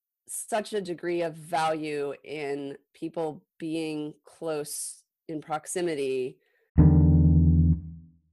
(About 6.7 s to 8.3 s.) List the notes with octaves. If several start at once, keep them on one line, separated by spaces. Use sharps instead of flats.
E2 D3 D#3 G3